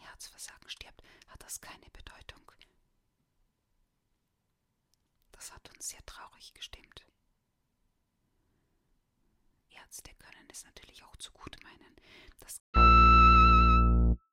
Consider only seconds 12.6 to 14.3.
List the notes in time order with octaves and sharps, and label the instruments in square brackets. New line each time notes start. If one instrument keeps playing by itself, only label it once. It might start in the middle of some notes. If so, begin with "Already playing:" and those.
[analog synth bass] A#1 [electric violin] E6